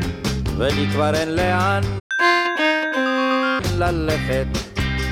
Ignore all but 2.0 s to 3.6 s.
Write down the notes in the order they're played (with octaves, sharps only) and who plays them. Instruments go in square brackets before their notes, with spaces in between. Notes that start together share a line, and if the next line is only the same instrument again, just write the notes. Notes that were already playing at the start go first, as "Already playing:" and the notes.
[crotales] G6
[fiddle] F4 [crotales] G#6
[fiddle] D#4
[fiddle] C4 [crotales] G6
[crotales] D#6
C#6
D#6
F6